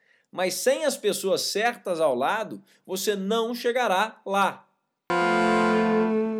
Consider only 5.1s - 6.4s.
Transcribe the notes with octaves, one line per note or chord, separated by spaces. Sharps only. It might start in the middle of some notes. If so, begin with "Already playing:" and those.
Already playing: F3 B3 F4
A3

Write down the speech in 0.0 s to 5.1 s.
Mas sem as pessoas certas ao lado, você não chegará lá.